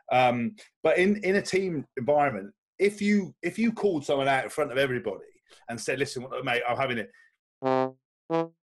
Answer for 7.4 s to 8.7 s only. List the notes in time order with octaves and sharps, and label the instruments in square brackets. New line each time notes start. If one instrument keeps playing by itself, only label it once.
[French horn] C3
E3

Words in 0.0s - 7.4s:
Um, but in in a team environment, if you if you called someone out in front of everybody and said, "Listen, mate, I'm having it,"